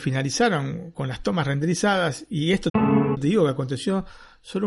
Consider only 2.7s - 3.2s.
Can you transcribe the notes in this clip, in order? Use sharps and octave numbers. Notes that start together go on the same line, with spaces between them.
C#3 A3 B3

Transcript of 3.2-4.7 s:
te digo que aconteció solo